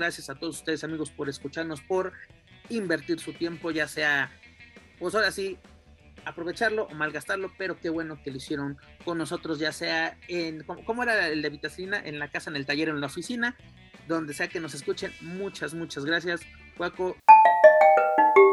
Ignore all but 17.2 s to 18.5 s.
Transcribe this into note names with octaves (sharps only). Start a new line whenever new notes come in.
A5
F5
D#5
G5
B4
D#4
G4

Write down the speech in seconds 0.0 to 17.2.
gracias a todos ustedes amigos por escucharnos, por invertir su tiempo, ya sea, pues ahora sí, aprovecharlo o malgastarlo, pero qué bueno que lo hicieron con nosotros, ya sea en, ¿cómo, era el de Vitacina? En la casa, en el taller, en la oficina, donde sea que nos escuchen. Muchas, muchas gracias. Cuaco,